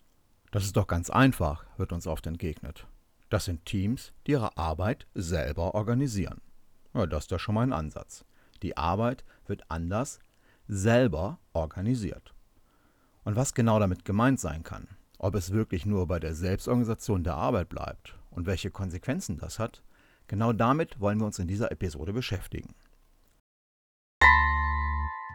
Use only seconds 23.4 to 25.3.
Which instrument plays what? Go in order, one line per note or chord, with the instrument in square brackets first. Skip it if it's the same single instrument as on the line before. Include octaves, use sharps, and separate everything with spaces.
[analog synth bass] D2 [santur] A5 B5 [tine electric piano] C6 A#6